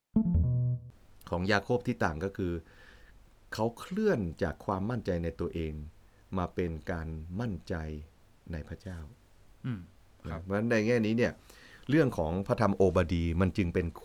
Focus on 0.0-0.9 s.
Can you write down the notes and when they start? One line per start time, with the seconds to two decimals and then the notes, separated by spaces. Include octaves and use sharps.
0.16 A3
0.25 F3
0.34 E2
0.43 B2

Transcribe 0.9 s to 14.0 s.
ของยาโคบที่ต่างก็คือเขาเคลื่อนจากความมั่นใจในตัวเองมาเป็นการมั่นใจในพระเจ้าอืมครับเพราะฉะนั้นในแง่นี้เนี่ยเรื่องของพระธรรมโอบาดีมันจึงเป็น